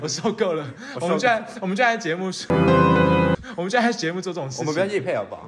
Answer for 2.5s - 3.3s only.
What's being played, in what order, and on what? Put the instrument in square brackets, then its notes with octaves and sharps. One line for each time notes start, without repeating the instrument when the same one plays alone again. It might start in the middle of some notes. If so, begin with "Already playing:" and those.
Already playing: [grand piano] F2 C#3 E3 G3 B4
C5
B4